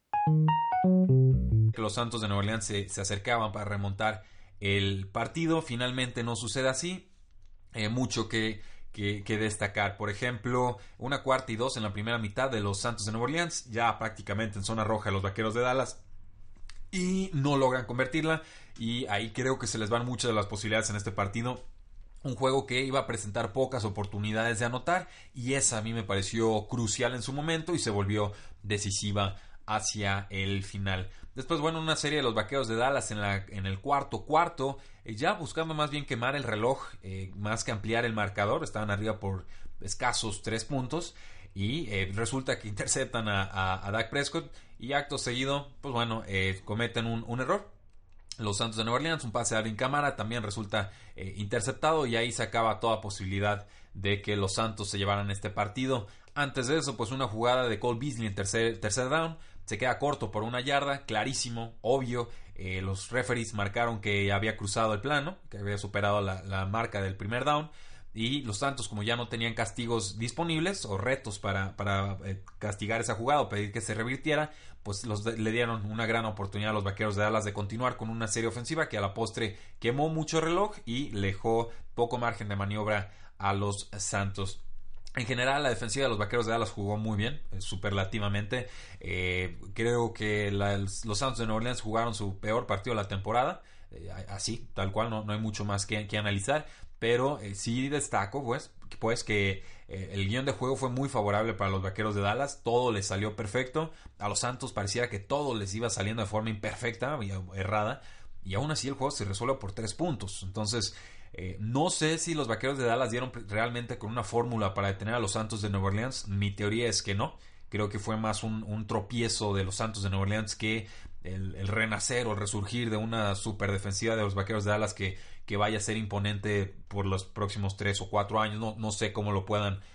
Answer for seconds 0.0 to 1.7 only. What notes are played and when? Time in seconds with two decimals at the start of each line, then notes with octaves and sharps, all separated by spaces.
0.14 G#5
0.27 D#3
0.48 A#5
0.72 F#5
0.84 F#3
1.09 C3
1.33 B1
1.52 A2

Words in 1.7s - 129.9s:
que los Santos de Nueva Orleans se, acercaban para remontar el partido. Finalmente no sucede así. Eh, mucho que, que, destacar. Por ejemplo, una cuarta y dos en la primera mitad de los Santos de Nueva Orleans, ya prácticamente en zona roja los Vaqueros de Dallas. Y no logran convertirla. Y ahí creo que se les van muchas de las posibilidades en este partido un juego que iba a presentar pocas oportunidades de anotar y esa a mí me pareció crucial en su momento y se volvió decisiva hacia el final. Después, bueno, una serie de los vaqueros de Dallas en, la, en el cuarto cuarto, eh, ya buscando más bien quemar el reloj, eh, más que ampliar el marcador, estaban arriba por escasos tres puntos y eh, resulta que interceptan a, a, Dak Prescott y acto seguido, pues bueno, cometen un, un error los Santos de Nueva Orleans, un pase a Alvin Cámara también resulta eh, interceptado y ahí se acaba toda posibilidad de que los Santos se llevaran este partido. Antes de eso, pues una jugada de Cole Beasley en tercer, tercer down, se queda corto por una yarda, clarísimo, obvio. Eh, los referees marcaron que había cruzado el plano, que había superado la, la marca del primer down y los Santos, como ya no tenían castigos disponibles o retos para, para eh, castigar esa jugada o pedir que se revirtiera, pues los le dieron una gran oportunidad a los vaqueros de Dallas de continuar con una serie ofensiva que a la postre quemó mucho reloj y dejó poco margen de maniobra a los Santos. En general, la defensiva de los Vaqueros de Dallas jugó muy bien, eh, superlativamente. Eh, creo que los Santos de Nueva Orleans jugaron su peor partido de la temporada. así, tal cual, no, no hay mucho más que, que analizar pero eh, sí destaco pues, pues que eh, el guion de juego fue muy favorable para los Vaqueros de Dallas, todo les salió perfecto, a los Santos pareciera que todo les iba saliendo de forma imperfecta y errada, y aún así el juego se resuelve por tres puntos, entonces eh, no sé si los Vaqueros de Dallas dieron realmente con una fórmula para detener a los Santos de Nueva Orleans, mi teoría es que no, creo que fue más un, tropiezo de los Santos de Nueva Orleans que el, renacer o resurgir de una super defensiva de los Vaqueros de Dallas que, que vaya a ser imponente por los próximos tres o cuatro años. No, no sé cómo lo puedan